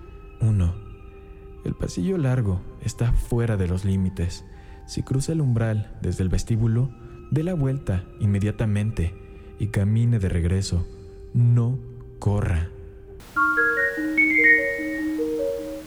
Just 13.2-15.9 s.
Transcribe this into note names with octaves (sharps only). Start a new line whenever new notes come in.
D#4 C#6 F6
A#4 F6 G#6
C#5 F#6 A#6
D#4
D#4 C#7
C7
A#4
A#6 C#7
C#5
D#4
D#4
A#4
C#5
D#4